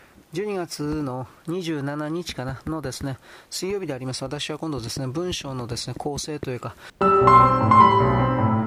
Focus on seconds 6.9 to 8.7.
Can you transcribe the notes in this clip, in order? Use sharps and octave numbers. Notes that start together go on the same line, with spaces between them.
G3 E6
B1
C6
C4
A2
C6
G3 B5
B1
C4
A2